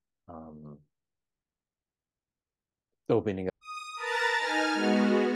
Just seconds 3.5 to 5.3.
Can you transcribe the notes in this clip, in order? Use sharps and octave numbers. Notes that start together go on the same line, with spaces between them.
D#6
A#4 B4 A5 A#5 A6
D#4 G#5 F6
G#3 B3 F#4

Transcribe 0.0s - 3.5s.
um, opening